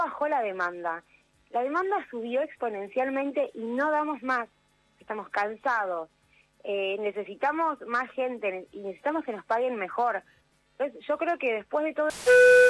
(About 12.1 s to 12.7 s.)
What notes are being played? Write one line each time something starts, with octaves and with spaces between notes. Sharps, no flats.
B4